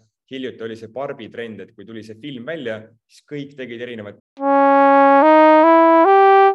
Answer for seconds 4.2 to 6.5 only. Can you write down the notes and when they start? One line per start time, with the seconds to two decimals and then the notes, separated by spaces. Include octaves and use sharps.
4.40 C#4
5.22 D#4
5.64 E4
6.05 G4